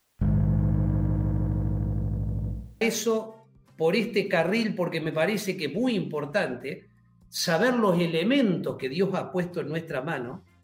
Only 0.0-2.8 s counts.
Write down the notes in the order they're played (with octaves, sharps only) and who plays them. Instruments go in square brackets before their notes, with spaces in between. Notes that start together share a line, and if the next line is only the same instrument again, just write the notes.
[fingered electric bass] A#1 G#2 D#3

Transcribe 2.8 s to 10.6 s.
eso por este carril porque me parece que es muy importante saber los elementos que Dios ha puesto en nuestra mano